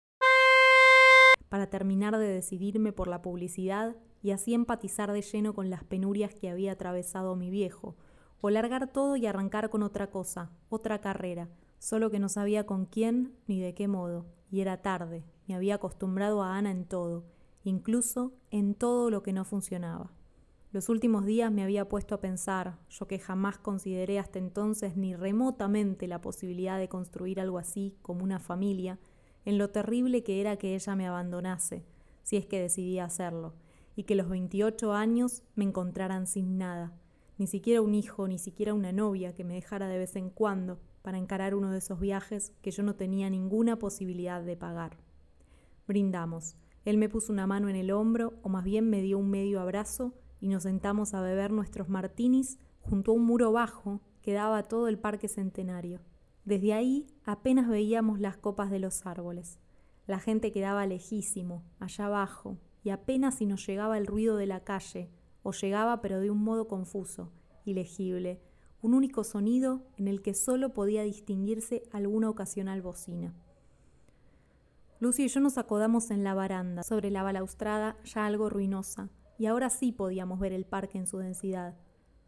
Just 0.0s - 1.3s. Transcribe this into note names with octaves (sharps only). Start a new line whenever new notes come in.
C5